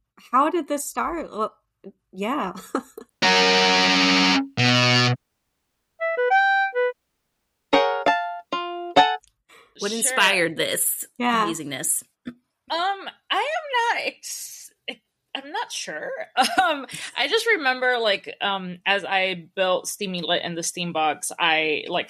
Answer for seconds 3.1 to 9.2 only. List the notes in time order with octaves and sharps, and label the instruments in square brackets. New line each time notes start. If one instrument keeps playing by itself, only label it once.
[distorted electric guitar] C#4 A#4
B2
[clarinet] E5
B4
G5
B4
[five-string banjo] G#4 A#4 C#5 F#5 G5
F5 A5
F4
A4 F#5 G#5 A5